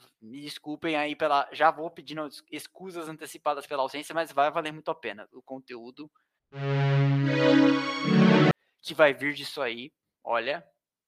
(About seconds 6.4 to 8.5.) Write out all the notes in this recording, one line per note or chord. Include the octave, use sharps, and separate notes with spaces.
C#3
C#4 D#4 B4
C#6
D3 D#3 F#3 A3